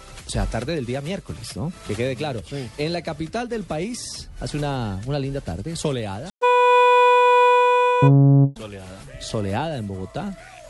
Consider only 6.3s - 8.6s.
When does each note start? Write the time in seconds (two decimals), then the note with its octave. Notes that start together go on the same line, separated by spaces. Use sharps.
6.42 B4
8.02 C#3